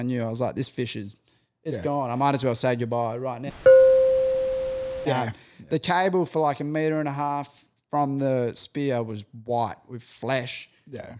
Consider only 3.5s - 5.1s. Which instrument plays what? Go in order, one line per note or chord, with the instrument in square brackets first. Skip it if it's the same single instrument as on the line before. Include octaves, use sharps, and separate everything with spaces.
[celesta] C5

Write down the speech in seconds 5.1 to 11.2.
Yeah. The cable for like a meter and a half from the spear was white with flesh Yeah.